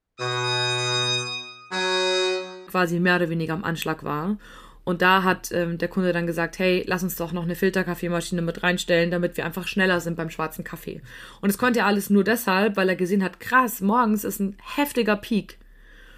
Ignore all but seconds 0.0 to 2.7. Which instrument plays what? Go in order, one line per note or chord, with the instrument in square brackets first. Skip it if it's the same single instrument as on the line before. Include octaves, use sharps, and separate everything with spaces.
[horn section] B2 [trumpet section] D#6
[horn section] F#3 [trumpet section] C#4 G5 D#6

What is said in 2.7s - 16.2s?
quasi mehr oder weniger am Anschlag war. Und da hat ähm, der Kunde dann gesagt, hey, lass uns doch noch eine Filterkaffeemaschine mit reinstellen, damit wir einfach schneller sind beim schwarzen Kaffee. Und es konnte er alles nur deshalb, weil er gesehen hat, krass, morgens ist ein heftiger Peak.